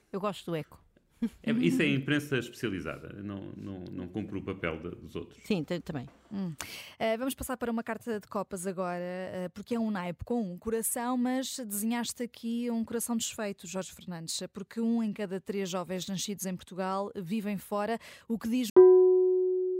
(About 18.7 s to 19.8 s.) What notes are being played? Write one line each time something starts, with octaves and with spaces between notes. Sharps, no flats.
F#4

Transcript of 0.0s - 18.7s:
Eu gosto do Eco. É, isso é imprensa especializada, não, não, não cumpre o papel de, dos outros. Sim, também. Hum. Uh, vamos passar para uma carta de copas agora, uh, porque é um naipe com um coração, mas desenhaste aqui um coração desfeito, Jorge Fernandes, porque um em cada três jovens nascidos em Portugal vivem fora, o que diz